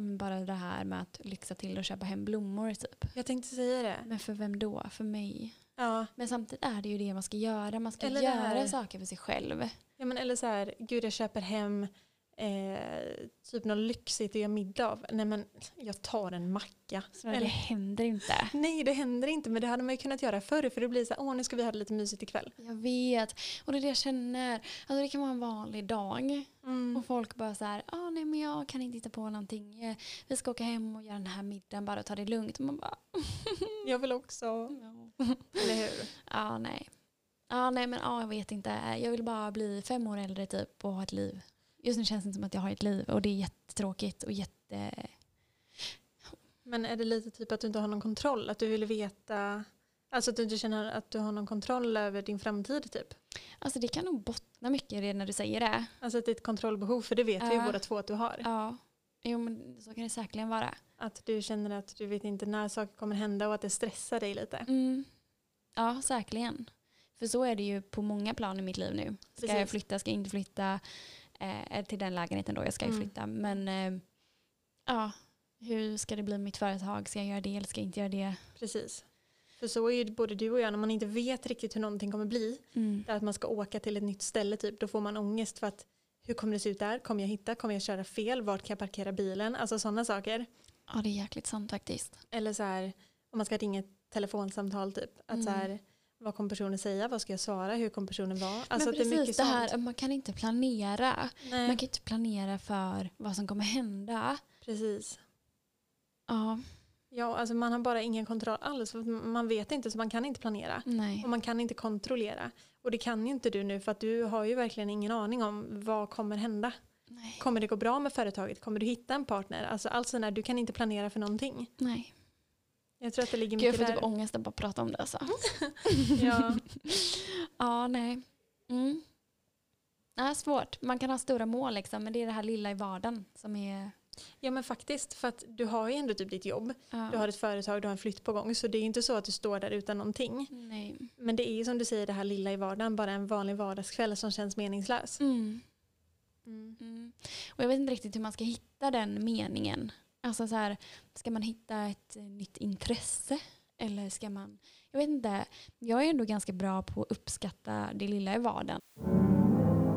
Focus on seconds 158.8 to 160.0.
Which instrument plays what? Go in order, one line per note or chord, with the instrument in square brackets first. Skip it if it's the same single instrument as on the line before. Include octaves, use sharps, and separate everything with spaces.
[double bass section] D#2 A2 D3 F#3 G3 A3
D#2 G#2 D#3 E3 G#3 C4